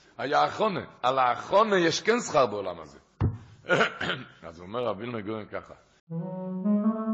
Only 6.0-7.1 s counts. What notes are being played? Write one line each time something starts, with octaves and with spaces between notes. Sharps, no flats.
E3
F#3
G#3
A3
A3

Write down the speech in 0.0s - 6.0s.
היה האחרונה. על האחרונה יש כן שכר בעולם הזה. אז אומר רבי מגורן ככה,